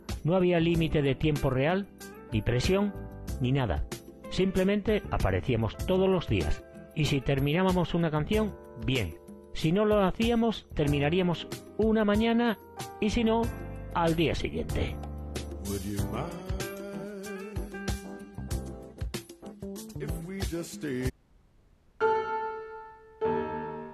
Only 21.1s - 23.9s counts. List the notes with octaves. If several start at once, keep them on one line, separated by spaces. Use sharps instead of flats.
A4 F6
D#2 A4